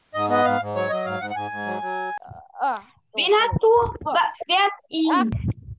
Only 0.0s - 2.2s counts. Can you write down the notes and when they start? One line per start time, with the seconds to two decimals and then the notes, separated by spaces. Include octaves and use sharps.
0.14 G#2 D#5
0.30 B3 D#5
0.45 G#2 F5
0.61 G#2
0.75 F#3 C#5
0.90 F#3 D#5
1.05 G#2 F5
1.20 G#2 F#5
1.30 F#5
1.35 G#2 G#5
1.51 G#2
1.66 F#3
1.82 F#3